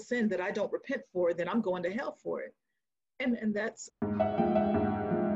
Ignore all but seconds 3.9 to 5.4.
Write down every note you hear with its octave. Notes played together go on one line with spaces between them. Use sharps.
G#2
E5 F#5
F3 G#3 F5 G5
E5 F#5
G#2
F3 G#3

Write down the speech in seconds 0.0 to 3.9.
sin that I don't repent for, then I'm going to hell for it. And, and that's